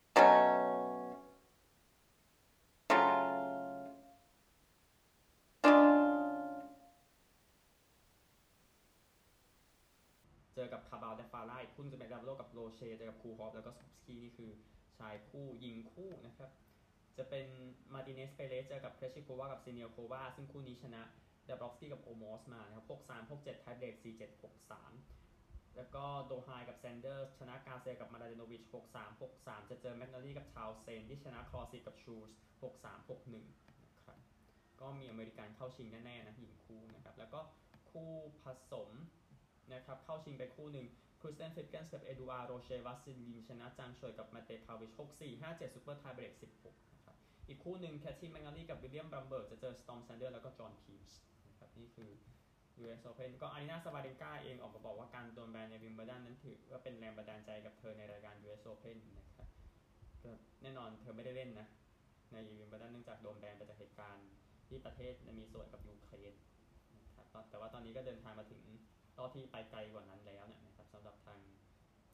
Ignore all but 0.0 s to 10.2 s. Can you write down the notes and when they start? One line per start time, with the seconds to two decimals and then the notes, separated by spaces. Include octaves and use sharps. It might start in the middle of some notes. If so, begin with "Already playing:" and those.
0.16 B2 F#3 A3 C#4
2.90 C#3 F#3 A3 F4
5.64 C#3 G#3 D4 F4